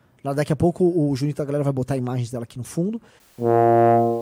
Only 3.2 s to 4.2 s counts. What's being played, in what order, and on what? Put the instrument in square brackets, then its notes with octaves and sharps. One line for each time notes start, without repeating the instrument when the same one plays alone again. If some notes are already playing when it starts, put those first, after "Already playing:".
[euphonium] A#2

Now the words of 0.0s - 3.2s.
Lá daqui a pouco o Junito da galera vai botar imagens dela aqui no fundo.